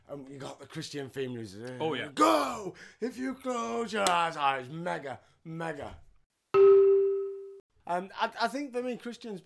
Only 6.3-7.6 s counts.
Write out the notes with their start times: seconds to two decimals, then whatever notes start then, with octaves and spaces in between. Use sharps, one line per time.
6.54 G4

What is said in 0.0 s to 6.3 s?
and you got the Christian theme music. Oh yeah, go if you close your eyes. Oh, it's mega, mega.